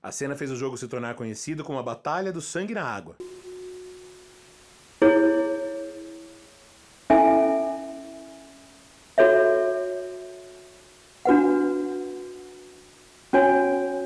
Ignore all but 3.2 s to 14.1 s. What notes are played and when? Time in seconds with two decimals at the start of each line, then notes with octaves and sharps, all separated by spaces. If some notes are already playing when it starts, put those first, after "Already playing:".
Already playing: F#4
5.02 E4 G#4 C#5
7.10 C#4 E4 A4 E5 G#5
9.18 F#4 A4 C#5 E5
11.25 D4 F#4 B4 F#5
13.33 C#4 F#4 C#5 G#5